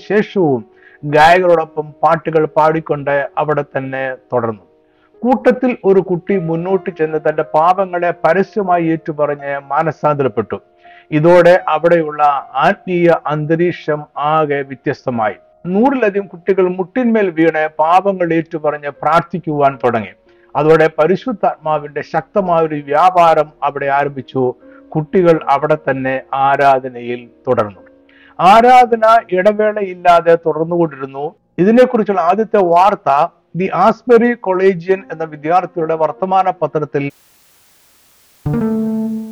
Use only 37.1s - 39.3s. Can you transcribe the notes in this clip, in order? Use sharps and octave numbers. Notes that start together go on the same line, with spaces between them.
D3
A#3
A3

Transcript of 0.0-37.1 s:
ശേഷവും ഗായകരോടൊപ്പം പാട്ടുകൾ പാടിക്കൊണ്ട് അവിടെ തന്നെ തുടർന്നു. കൂട്ടത്തിൽ ഒരു കുട്ടി മുന്നോട്ട് ചെന്ന് തന്റെ പാപങ്ങളെ പരസ്യമായി ഏറ്റുപറഞ്ഞ് മാനസാന്തരപ്പെട്ടു. ഇതോടെ അവിടെയുള്ള ആത്മീയ അന്തരീക്ഷം ആകെ വ്യത്യസ്തമായി. നൂറിലധികം കുട്ടികൾ മുട്ടിന്മേൽ വീണ് പാപങ്ങൾ ഏറ്റുപറഞ്ഞ് പ്രാർത്ഥിക്കുവാൻ തുടങ്ങി. അതോടെ പരിശുദ്ധാത്മാവിന്റെ ശക്തമായ ഒരു വ്യാപാരം അവിടെ ആരംഭിച്ചു. കുട്ടികൾ അവിടെ തന്നെ ആരാധനയിൽ തുടർന്നു. ആരാധന ഇടവേളയില്ലാതെ തുടർന്നുകൊണ്ടിരുന്നു. ഇതിനെക്കുറിച്ചുള്ള ആദ്യത്തെ വാർത്ത ദി ആസ്ബറി കൊളേജിയൻ എന്ന വിദ്യാർത്ഥിയുടെ വർത്തമാന പത്രത്തിൽ